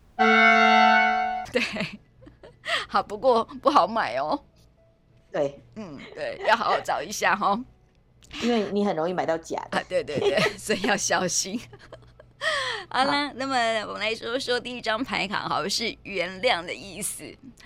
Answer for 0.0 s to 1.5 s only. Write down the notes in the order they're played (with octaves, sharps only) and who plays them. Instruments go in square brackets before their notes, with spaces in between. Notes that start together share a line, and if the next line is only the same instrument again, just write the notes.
[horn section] A3 F5 F#5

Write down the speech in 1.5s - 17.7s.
对，好，不过不好买哦。对，嗯，对，要好好找一下哈。因为你很容易买到假的啊，对对对，所以要小心。好了，那么我们来说说第一张牌卡，好像是原谅的意思。